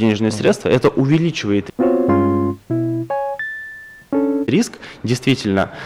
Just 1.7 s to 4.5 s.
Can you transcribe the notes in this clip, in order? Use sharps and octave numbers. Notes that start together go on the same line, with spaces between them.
B3 C4 F4 F#4 C5 C#5
G2 G#3 C#4 F4 C6
B2 E4
C#5 G#5
A6
C#4 D4 A4